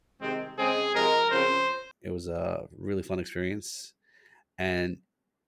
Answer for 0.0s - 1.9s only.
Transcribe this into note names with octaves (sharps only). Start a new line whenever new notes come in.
C3 D#3 G#3 C4
C#3 G#3 C4 G#4
C3 F3 G#3 A#4
C#3 F3 C4 C5